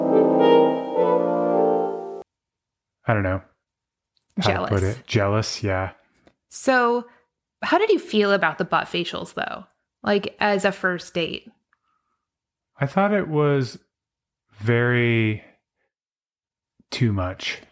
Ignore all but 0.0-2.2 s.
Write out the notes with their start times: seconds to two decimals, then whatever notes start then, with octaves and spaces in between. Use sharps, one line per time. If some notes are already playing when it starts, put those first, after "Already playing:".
Already playing: A2 E3 G3 C4 D#4
0.10 G4 A4
0.38 G#4 A#4
0.94 F3 A#3 D4 A4 B4
1.51 G4 A4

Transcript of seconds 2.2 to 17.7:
I don't know, how to Jealous. put it. Jealous. Yeah. So, how did you feel about the butt facials though? Like as a first date? I thought it was very too much.